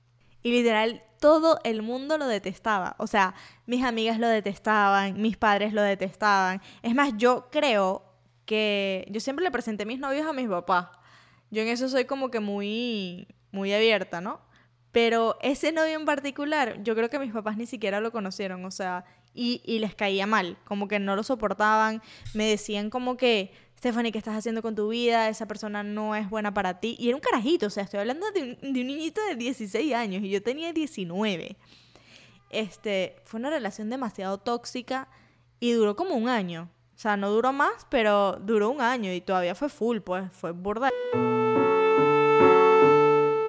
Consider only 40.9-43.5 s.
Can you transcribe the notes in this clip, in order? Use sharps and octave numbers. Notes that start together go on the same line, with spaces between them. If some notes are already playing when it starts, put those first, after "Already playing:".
Already playing: B4
B2 A4
F#3 C#4
D3
F#3 C#4 F#4
D3